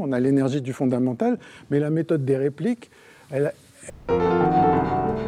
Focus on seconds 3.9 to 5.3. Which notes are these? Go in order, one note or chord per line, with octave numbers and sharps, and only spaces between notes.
F2 A#4
A4
F2
F4
D#3 F#4
F#4
F#2
A4
C2 F#4
C2 F#4
A3